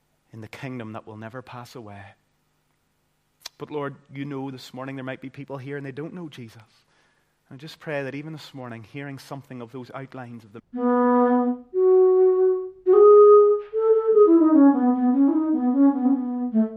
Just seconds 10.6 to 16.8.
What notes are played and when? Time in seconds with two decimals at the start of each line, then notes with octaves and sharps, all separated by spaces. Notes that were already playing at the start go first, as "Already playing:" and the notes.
10.74 B3
11.74 F#4
12.86 F#4
12.93 G#4
13.73 A4
13.93 A4
14.14 G#4
14.26 E4
14.39 D#4
14.53 C#4
14.73 B3
14.93 B3
15.13 C#4
15.28 E4
15.33 D#4
15.53 B3
15.73 C#4
15.93 B3
16.05 C#4
16.13 B3
16.52 A3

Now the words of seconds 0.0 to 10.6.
in the kingdom that will never pass away. But Lord, you know this morning there might be people here and they don't know Jesus. And I just pray that even this morning, hearing something of those outlines of the